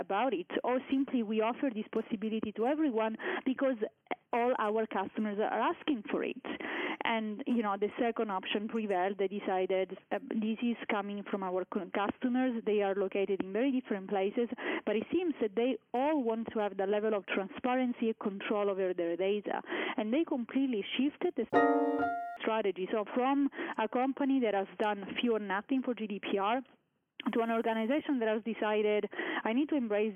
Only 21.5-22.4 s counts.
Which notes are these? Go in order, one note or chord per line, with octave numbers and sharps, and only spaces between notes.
C#4 D4 A#4 F5 D#6 A#6
F5 F6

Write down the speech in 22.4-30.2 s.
strategy. So from a company that has done few or nothing for GDPR to an organization that has decided I need to embrace